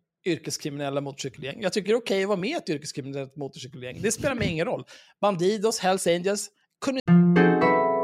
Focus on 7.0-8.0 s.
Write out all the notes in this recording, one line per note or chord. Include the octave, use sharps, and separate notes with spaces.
F3
C4 D#4 F#4 G#4 A4 C5
F#3 B4 E5 B5 C#6 B6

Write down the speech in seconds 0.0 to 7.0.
yrkeskriminella motorcykelgäng. Jag tycker det är okej att vara med i ett yrkeskriminellt motorcykelgäng. Det spelar mig ingen roll. Bandidos, Hells Angels, kunde